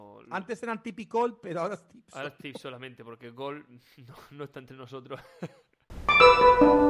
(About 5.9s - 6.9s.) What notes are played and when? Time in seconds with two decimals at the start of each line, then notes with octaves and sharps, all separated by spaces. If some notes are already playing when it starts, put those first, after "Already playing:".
6.09 D6
6.20 B4 E6
6.41 B4
6.61 D4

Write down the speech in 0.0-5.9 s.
Antes eran tip y pero ahora es tip. Ahora es tip solamente, porque gol no, está entre nosotros.